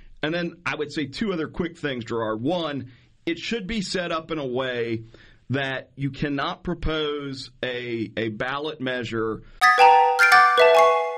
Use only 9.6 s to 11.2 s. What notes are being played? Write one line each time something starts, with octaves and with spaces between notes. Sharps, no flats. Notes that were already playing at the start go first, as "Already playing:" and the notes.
F#5 D#6 G#6 A6 B6
B4 G5 A5 A#5
F6 G6 A6 C7 D7
F#5 D6 F#6 G6 A6
B4 E5 A5
G#5 C#6 C7